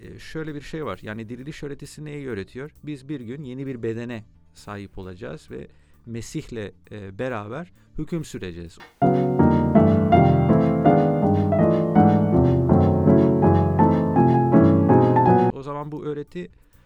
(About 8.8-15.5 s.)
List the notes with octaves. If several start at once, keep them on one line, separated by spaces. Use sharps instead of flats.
C#3 F#3 B3 F5
F2 D3 G3 A#3 D#4
G2 E3 A3 E5
F2 C3 D#3 G3 F5
E3 A3 C4 E4
D#3 G#3 B3 D4 F5
G2 D#3 G#3
E5
E3 A3 D4 F4 D#5
G#2 E3 A3 D4 F#5
E2 C3 F3
F#2 D#3 F#3 A3 C4
C#3 F#3 A3 C#4 E4
F#2 C#3 E3 G#3 G#5
E3 A3 C4 D#4 A5
C3 F3 A3 G#5
G#5
G2 E3 A3 C#4 E4
B2 G#3 C4 D#4 G#5
A5
A#2 F#3 B3 G#5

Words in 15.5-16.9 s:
O zaman bu öğreti